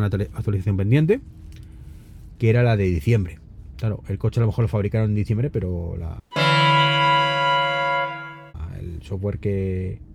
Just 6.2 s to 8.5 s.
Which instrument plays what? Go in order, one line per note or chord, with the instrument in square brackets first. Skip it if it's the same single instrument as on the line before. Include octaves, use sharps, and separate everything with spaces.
[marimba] D3 [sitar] E3 [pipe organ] C#5 F5 [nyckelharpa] B5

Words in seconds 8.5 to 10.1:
el software que,